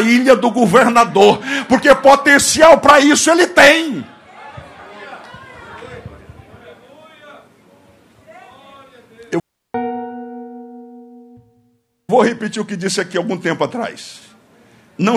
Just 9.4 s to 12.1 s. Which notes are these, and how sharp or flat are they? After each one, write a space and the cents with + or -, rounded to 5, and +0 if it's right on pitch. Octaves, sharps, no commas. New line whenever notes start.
B3 -20 A#4 +0 F#5 +0